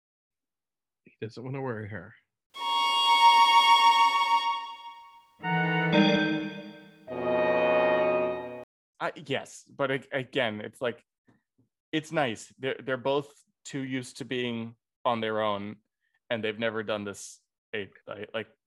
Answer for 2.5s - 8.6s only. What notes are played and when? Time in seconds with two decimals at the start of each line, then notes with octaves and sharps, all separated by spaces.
2.61 A#5 C#6
5.43 D#3 E3 A4 F#5 A#5
5.93 G3 G#3 D#4 A#4 D5 G5
7.09 F2 B2 C#4 D#5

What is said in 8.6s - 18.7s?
I, yes, but again, it's like it's nice. They're they're both too used to being on their own, and they've never done this a, a like